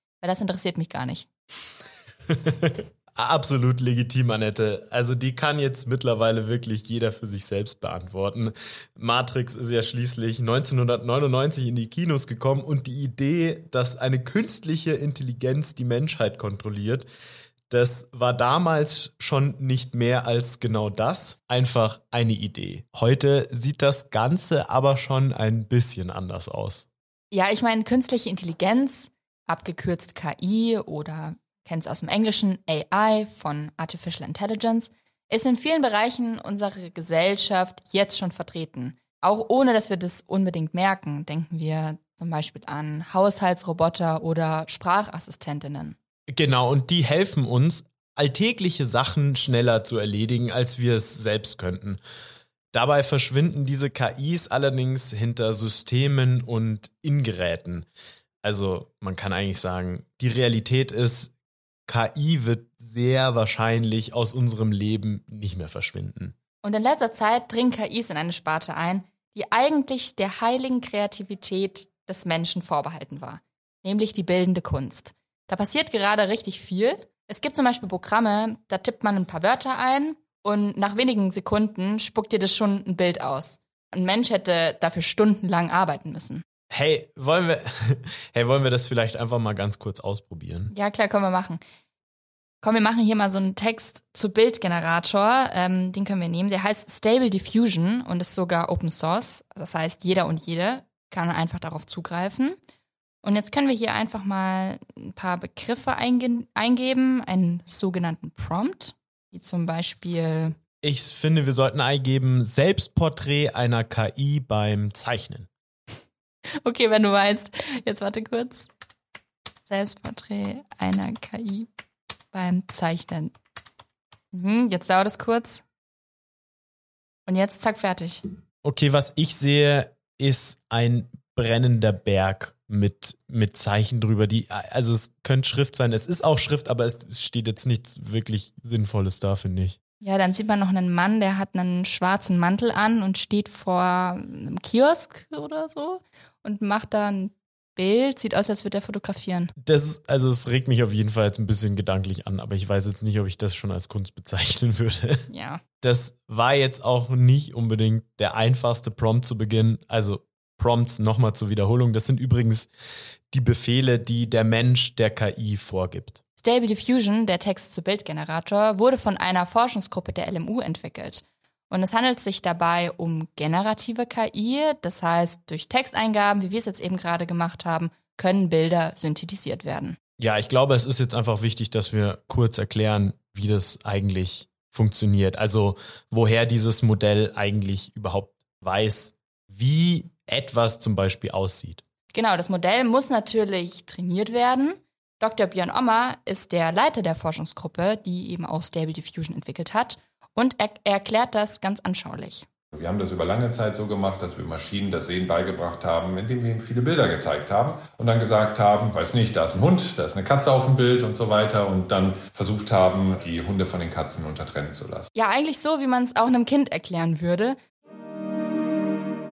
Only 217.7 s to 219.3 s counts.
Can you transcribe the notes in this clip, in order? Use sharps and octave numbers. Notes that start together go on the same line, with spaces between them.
D#3 G3 A#3 D4 D#4